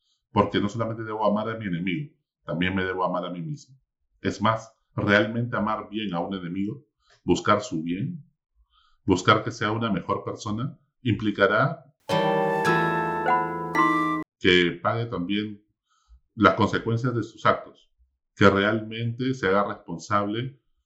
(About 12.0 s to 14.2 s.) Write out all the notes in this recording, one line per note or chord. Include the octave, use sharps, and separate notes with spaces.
D#3 E3 G3 C#5 A5
E2 A3 F4 E6 G#6
C5 F#5 B5
D#4 E4 C6 D6 B6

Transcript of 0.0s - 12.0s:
Porque no solamente debo amar a mi enemigo, también me debo amar a mí mismo. Es más, realmente amar bien a un enemigo, buscar su bien, buscar que sea una mejor persona, implicará